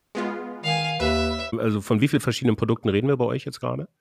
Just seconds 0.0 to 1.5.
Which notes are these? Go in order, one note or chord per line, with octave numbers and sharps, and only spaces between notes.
G#3 B3 F4
D#3 F5 G#5
D#2 B4 E5